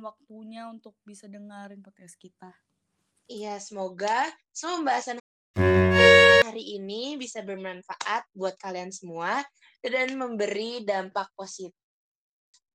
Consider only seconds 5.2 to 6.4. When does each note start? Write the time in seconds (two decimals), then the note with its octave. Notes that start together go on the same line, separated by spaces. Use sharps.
5.57 F#2
5.94 A#4 C#5